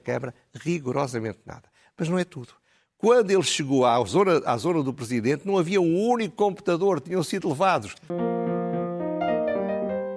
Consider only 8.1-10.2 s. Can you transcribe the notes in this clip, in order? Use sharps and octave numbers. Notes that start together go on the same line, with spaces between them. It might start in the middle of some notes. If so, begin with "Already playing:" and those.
Already playing: F3
A#3
F3
F3
D#4
F5
A#3 D#5
D5
G3
D#5
G3
C5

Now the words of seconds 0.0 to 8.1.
Câmara, rigorosamente nada. Mas não é tudo. Quando ele chegou à zona, à zona do Presidente, não havia um único computador, tinham sido levados.